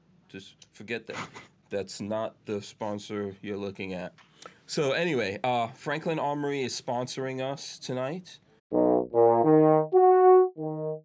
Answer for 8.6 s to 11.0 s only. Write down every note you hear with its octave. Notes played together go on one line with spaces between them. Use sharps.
B1
A#2
D#3
F#4
D#3